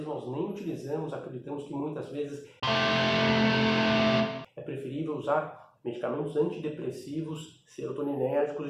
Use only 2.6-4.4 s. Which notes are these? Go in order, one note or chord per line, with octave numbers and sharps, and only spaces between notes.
C3 A3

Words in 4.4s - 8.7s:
é preferível usar medicamentos antidepressivos, serotoninérgicos